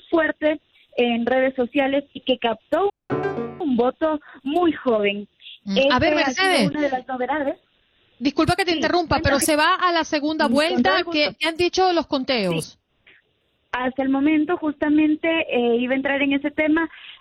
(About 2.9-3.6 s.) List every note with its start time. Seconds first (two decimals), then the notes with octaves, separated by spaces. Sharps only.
3.10 F#2 D3 F#4
3.23 G4
3.37 A#3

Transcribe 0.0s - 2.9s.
fuerte en redes sociales y que captó